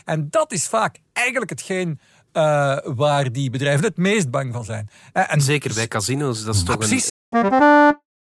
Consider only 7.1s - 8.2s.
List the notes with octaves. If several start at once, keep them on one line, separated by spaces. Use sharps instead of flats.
A#3
G3
C4
D4